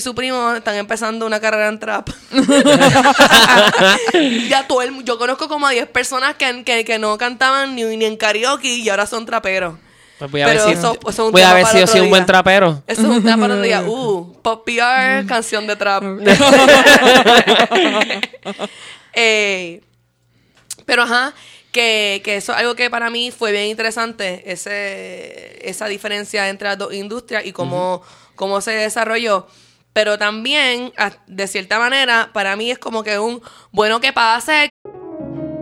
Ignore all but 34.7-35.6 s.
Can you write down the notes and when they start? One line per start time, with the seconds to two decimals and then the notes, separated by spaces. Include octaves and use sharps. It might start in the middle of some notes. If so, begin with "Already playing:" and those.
34.85 G#4
34.94 F#4
35.03 E4
35.11 D#4
35.20 D#2 C#3 E3 C#4
35.36 D#4